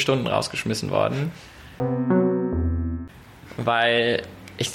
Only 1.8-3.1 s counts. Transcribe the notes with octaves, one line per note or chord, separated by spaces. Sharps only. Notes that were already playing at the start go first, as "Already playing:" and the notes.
Already playing: C3 B3
F#3
E2